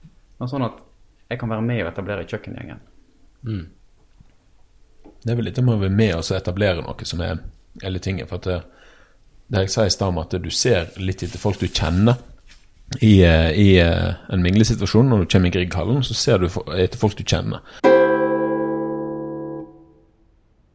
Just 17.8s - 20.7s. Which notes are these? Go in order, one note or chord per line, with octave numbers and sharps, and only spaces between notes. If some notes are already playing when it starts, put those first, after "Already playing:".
D2 E4 G4 C5 G5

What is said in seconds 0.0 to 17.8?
men sånn at jeg kan være med og etablere kjøkkengjengen. Det er vel litt om å være med og etablere noe som er hele tingen. For at det, det jeg sa i stad om at du ser litt etter folk du kjenner i, eh, i eh, en minglesituasjon. Når du kommer i Grieghallen, så ser du etter folk du kjenner.